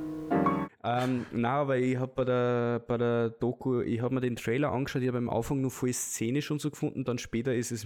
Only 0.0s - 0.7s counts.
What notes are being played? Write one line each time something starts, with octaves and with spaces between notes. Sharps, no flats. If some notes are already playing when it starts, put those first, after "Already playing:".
Already playing: G1 D#3
F2 D#3 G3 C#4 F5
C#6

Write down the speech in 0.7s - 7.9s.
Ähm, na, aber ich habe bei der, bei der Doku, ich habe mir den Trailer angeschaut, ich habe am Anfang nur voll szenisch und so gefunden, dann später ist es